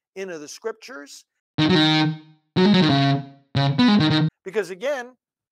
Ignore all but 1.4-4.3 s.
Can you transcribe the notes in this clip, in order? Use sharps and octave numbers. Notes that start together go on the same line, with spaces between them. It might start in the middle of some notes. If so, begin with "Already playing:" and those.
D#3
F#3
D#3
F#3
G#3
F#3
D#3
C#3
C#3
B3
G#3
D#3
D#3